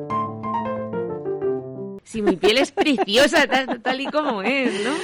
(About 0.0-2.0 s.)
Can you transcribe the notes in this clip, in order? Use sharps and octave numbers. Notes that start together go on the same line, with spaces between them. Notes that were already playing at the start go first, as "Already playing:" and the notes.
Already playing: D3
A2 C6
A2
A2 C6
A#5
A2
C5
A2 C5
F3 A#4
D3 A4
D3 G4
C3 G4
C3
G3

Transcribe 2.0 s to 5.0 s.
Si mi piel es preciosa tal, tal y como es, ¿no?